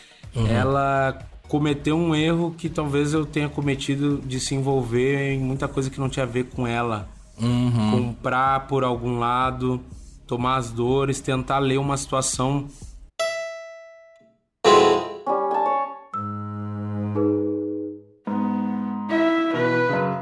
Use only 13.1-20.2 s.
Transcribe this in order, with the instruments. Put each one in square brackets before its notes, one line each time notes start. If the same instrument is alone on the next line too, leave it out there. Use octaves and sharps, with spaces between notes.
[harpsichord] E5
F2 B2 F3 G#3 C4 E4
[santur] G3 C#4
G#5 A5
C#5
[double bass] G#2 [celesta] E6
[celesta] D#4 G#4 B4
[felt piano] G#2 [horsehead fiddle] B3
[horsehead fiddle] E4 E5
[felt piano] B2 E3 [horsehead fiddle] B4
[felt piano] F#2 C#3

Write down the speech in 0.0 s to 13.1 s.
Uhum. Ela cometeu um erro que talvez eu tenha cometido de se envolver em muita coisa que não tinha a ver com ela. Uhum. Comprar por algum lado, tomar as dores, tentar ler uma situação.